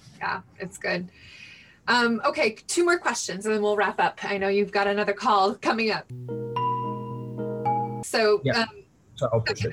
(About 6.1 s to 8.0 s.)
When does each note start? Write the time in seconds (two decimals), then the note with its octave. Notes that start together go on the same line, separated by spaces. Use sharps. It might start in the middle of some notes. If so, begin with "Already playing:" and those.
Already playing: B2
6.29 G#3 D#4 A#4
6.56 B2 B5
6.83 G#3 D#4 A#4
7.11 B2
7.38 G#3 D#4 A#4
7.65 B2 G#5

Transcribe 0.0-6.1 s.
yeah, it's good. Um, okay, two more questions and then we'll wrap up. I know you've got another call coming up.